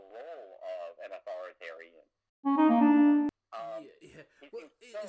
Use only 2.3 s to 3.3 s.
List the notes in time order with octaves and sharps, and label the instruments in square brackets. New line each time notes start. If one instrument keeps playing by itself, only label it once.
[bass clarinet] C#4
D#4
A#3
D4